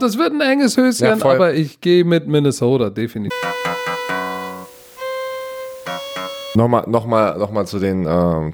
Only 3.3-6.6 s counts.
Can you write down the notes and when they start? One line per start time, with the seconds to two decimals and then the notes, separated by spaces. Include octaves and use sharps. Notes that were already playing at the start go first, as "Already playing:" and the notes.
Already playing: B4
3.43 F2
3.65 F2
3.86 F2
4.09 F#2
4.97 C5
5.86 F2 C#5
6.16 F#2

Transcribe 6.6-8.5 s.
Nochmal, nochmal, nochmal zu den, ähm,